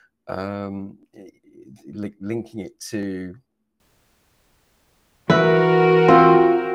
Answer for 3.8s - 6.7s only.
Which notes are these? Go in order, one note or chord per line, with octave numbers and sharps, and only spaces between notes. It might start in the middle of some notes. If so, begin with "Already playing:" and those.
E3 F#4 A#4 B4 E5
C4 F4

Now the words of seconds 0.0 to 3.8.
um, li- linking it to